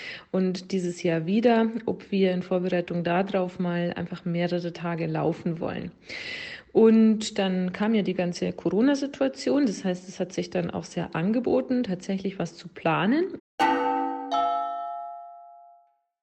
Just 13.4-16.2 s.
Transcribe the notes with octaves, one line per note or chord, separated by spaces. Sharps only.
C#4 E4 G4 A4 B4 G5
F5 G#5 E6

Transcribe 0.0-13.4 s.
und dieses Jahr wieder, ob wir in Vorbereitung darauf mal einfach mehrere Tage laufen wollen. Und dann kam ja die ganze Corona-Situation. Das heißt, es hat sich dann auch sehr angeboten, tatsächlich was zu planen.